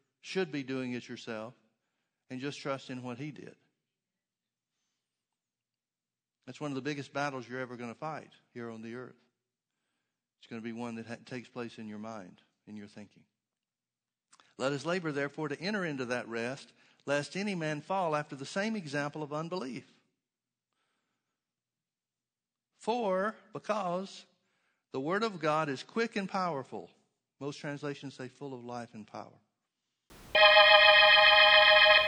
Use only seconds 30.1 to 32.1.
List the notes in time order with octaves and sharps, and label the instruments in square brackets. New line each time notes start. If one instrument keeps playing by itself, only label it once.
[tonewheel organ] D#5 G#5 C6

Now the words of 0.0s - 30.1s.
should be doing it yourself, and just trust in what he did. That's one of the biggest battles you're ever going to fight here on the earth. It's going to be one that ha- takes place in your mind, in your thinking. Let us labor, therefore, to enter into that rest, lest any man fall after the same example of unbelief. For, because the Word of God is quick and powerful. Most translations say full of life and power.